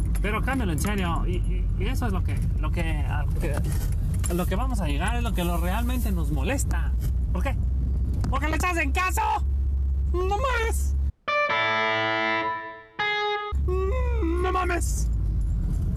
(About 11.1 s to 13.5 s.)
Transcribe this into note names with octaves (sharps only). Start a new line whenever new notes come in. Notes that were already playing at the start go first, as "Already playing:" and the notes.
D5
E4 A4
G#4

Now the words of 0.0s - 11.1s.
pero cámbialo en serio. Y, eso es lo que, lo que, lo que vamos a llegar, es lo que lo realmente nos molesta. ¿Por qué? Porque le estás en caso. No mames.